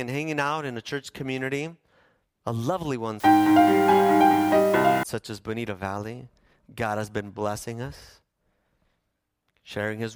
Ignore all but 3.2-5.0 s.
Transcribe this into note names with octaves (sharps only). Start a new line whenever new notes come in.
G#2 G5
G#2
F5
G3
G3 G#5
G#2
G5
G#2
G3 D#5
C2
F5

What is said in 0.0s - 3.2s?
and hanging out in a church community, a lovely one